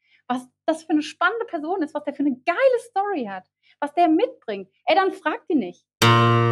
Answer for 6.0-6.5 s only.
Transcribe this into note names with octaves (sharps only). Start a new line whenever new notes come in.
A#2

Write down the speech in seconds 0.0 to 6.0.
was das für eine spannende Person ist, was der für eine geile Story hat, was der mitbringt, ey, dann fragt ihn nicht.